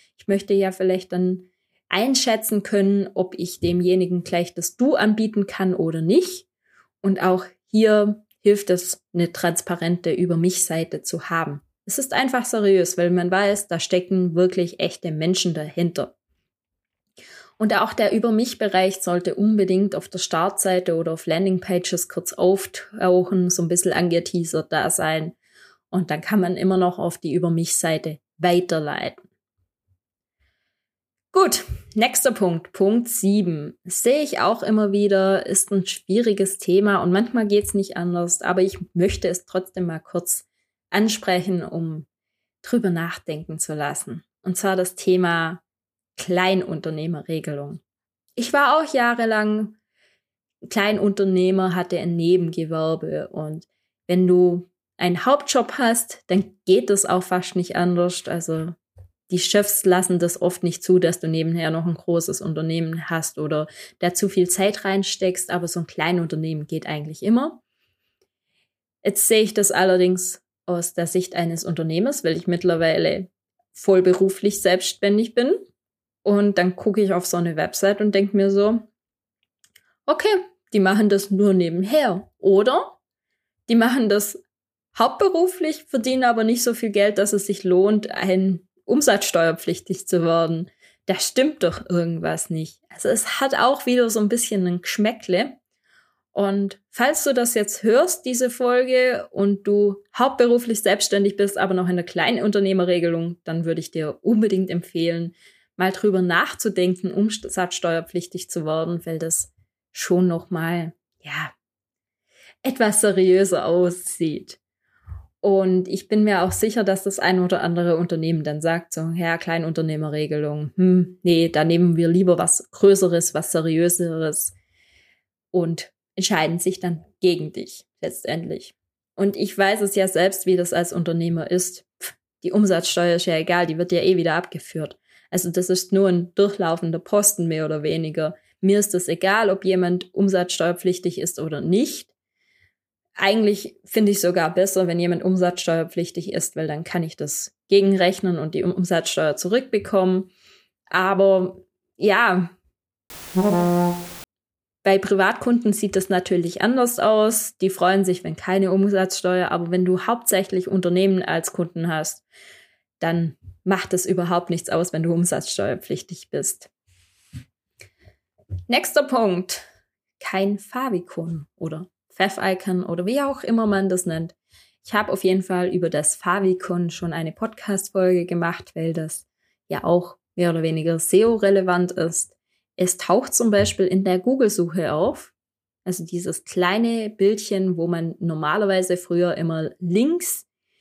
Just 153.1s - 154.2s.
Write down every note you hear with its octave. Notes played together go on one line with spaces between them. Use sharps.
F#3
G#3
F3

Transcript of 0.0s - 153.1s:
Ich möchte ja vielleicht dann einschätzen können, ob ich demjenigen gleich das Du anbieten kann oder nicht. Und auch hier hilft es, eine transparente Über mich Seite zu haben. Es ist einfach seriös, weil man weiß, da stecken wirklich echte Menschen dahinter. Und auch der Über mich Bereich sollte unbedingt auf der Startseite oder auf Landingpages kurz auftauchen, so ein bisschen angeteasert da sein. Und dann kann man immer noch auf die Über mich Seite weiterleiten. Gut, nächster Punkt, Punkt 7. Sehe ich auch immer wieder, ist ein schwieriges Thema und manchmal geht's nicht anders, aber ich möchte es trotzdem mal kurz ansprechen, um drüber nachdenken zu lassen. Und zwar das Thema Kleinunternehmerregelung. Ich war auch jahrelang Kleinunternehmer, hatte ein Nebengewerbe und wenn du einen Hauptjob hast, dann geht das auch fast nicht anders. Also die Chefs lassen das oft nicht zu, dass du nebenher noch ein großes Unternehmen hast oder da zu viel Zeit reinsteckst, aber so ein Kleinunternehmen geht eigentlich immer. Jetzt sehe ich das allerdings aus der Sicht eines Unternehmers, weil ich mittlerweile vollberuflich selbstständig bin. Und dann gucke ich auf so eine Website und denke mir so, okay, die machen das nur nebenher. Oder die machen das hauptberuflich, verdienen aber nicht so viel Geld, dass es sich lohnt, ein umsatzsteuerpflichtig zu werden. Da stimmt doch irgendwas nicht. Also es hat auch wieder so ein bisschen ein Geschmäckle. Und falls du das jetzt hörst, diese Folge, und du hauptberuflich selbstständig bist, aber noch in der Kleinunternehmerregelung, dann würde ich dir unbedingt empfehlen, mal drüber nachzudenken, umsatzsteuerpflichtig zu werden, weil das schon noch mal, ja, etwas seriöser aussieht. Und ich bin mir auch sicher, dass das ein oder andere Unternehmen dann sagt, so, ja, Kleinunternehmerregelung, hm, nee, da nehmen wir lieber was Größeres, was Seriöseres und entscheiden sich dann gegen dich letztendlich. Und ich weiß es ja selbst, wie das als Unternehmer ist. Die Umsatzsteuer ist ja egal, die wird ja eh wieder abgeführt. Also das ist nur ein durchlaufender Posten mehr oder weniger. Mir ist es egal, ob jemand umsatzsteuerpflichtig ist oder nicht. Eigentlich finde ich sogar besser, wenn jemand umsatzsteuerpflichtig ist, weil dann kann ich das gegenrechnen und die Umsatzsteuer zurückbekommen. Aber ja,